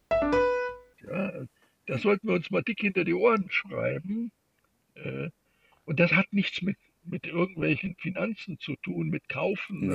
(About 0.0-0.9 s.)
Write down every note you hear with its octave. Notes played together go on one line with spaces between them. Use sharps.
E5
D4
B4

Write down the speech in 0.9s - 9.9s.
Ja. ja. Das sollten wir uns mal dick hinter die Ohren schreiben. Äh, und das hat nichts mit, mit irgendwelchen Finanzen zu tun, mit Kaufen, nee.